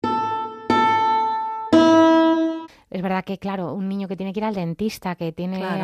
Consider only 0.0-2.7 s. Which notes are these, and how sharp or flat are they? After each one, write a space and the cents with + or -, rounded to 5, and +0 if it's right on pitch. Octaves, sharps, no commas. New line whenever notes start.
A4 +10
A4 +10
E4 -25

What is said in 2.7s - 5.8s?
es verdad que, claro, un niño que tiene que ir al dentista, que tiene Claro.